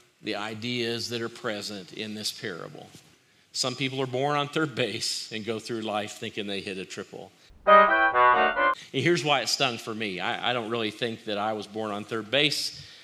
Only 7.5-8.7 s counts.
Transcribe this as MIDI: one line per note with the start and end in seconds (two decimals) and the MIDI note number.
7.67 7.82 55
7.67 7.82 56
7.67 7.82 75
7.89 8.06 64
7.89 8.06 71
7.89 8.06 73
7.89 8.06 76
7.89 8.06 79
8.13 8.29 47
8.34 8.47 42
8.34 8.47 57
8.34 8.47 62
8.34 8.47 63
8.34 8.47 77
8.34 8.47 78
8.56 8.68 61
8.56 8.68 62
8.56 8.68 65
8.56 8.68 71
8.56 8.68 72
8.56 8.68 84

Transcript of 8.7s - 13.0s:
And here's why it stung for me. I, I don't really think that I was born on third base,